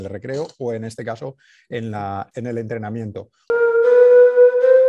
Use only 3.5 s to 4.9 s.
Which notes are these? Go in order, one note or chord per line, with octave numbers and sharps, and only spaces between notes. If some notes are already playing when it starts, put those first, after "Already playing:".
Already playing: A#4
B4
C5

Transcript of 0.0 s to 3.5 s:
recreo o en este caso en, la, en el entrenamiento